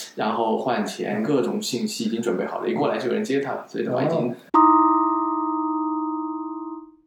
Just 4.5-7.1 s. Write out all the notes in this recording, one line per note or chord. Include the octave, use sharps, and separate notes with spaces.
D#4 E4 A#5 C6 D6 D#6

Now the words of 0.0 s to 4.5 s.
然后换钱，各种信息已经准备好了，一过来就有人接他了，所以的话已经